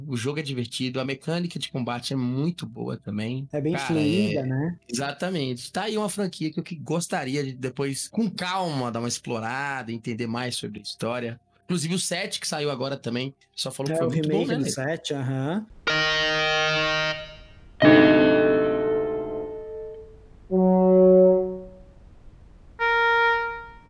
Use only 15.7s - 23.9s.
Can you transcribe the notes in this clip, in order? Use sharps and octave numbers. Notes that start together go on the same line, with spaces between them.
A#4 D#5
D2 G#2 C3 A4 D#5
F#3
A#4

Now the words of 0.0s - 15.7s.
O jogo é divertido. A mecânica de combate é muito boa também. É bem cara, fluida, é... né? Exatamente. Tá aí uma franquia que eu que gostaria de depois, com calma, dar uma explorada, entender mais sobre a história. Inclusive o 7 que saiu agora também. Só falou é, que foi o muito remake bom, né? do 7, aham.